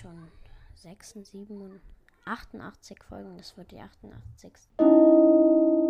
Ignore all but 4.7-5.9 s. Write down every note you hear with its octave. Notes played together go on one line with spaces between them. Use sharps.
C#4 D#4 E4 D#5